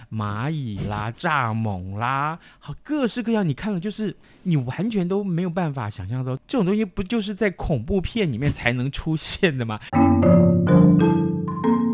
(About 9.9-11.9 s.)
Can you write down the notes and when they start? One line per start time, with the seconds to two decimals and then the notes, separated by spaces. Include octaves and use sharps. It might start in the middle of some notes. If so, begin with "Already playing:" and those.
9.93 F#2 D#3 A#3 B3 C#4 E4
10.22 G#2 C#3 F3 F4 C#5 D5
10.67 D3 F3 G3 D4 A#4 C5
10.99 E4 A4 A5
11.48 C6
11.64 A#3 C4 A4 C6